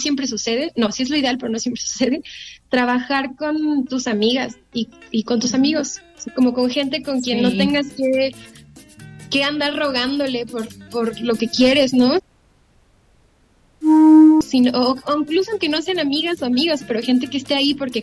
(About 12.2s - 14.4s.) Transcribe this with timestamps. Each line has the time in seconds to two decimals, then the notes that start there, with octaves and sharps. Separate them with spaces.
13.83 D#4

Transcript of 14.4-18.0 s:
Sino, o, incluso aunque no sean amigas o amigos, pero gente que esté ahí porque